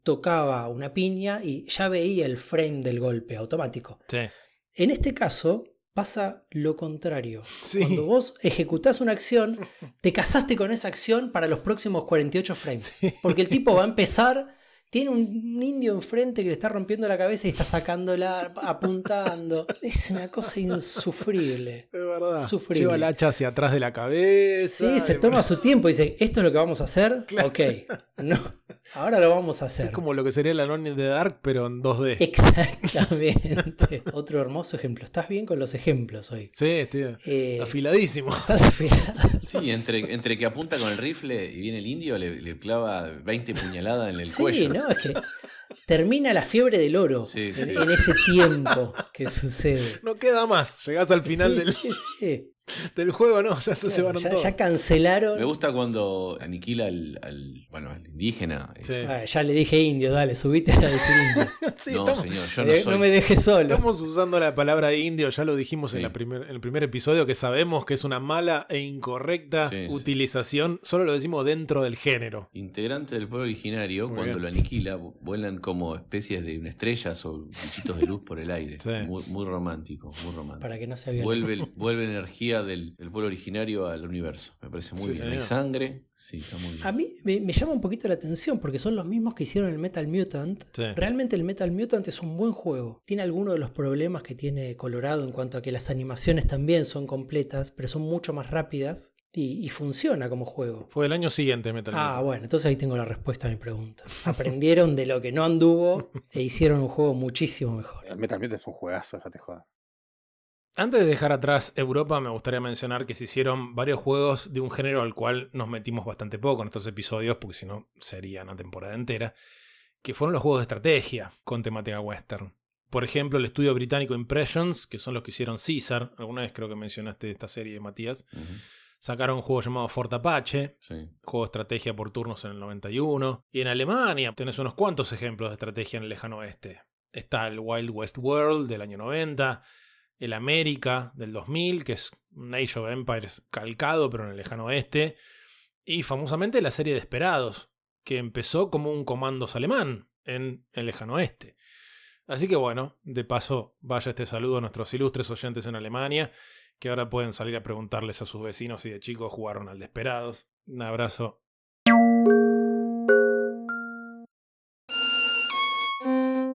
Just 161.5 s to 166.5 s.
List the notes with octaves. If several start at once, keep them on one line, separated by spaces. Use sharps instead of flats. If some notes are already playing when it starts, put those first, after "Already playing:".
A#3 D5 B6
G#4 G6
G#4 C5 F#6
F6
F6
C#6
C4